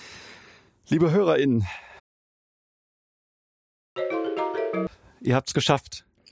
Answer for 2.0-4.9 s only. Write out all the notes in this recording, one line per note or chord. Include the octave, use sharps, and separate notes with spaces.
F#4 C5 C#5 D#5
E4 A4 F5 C6
G4 G#4
F#4 D#5 F5 A#5 D6
G4 A4 A#4 C#5 E5
F#3 E4 A#4 D#5